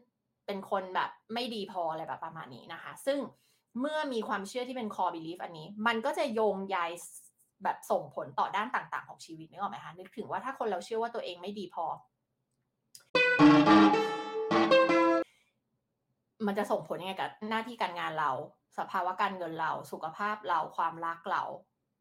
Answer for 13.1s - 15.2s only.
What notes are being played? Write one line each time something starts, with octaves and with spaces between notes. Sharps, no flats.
B4
C#3
G2
A4
G#2
C5
E4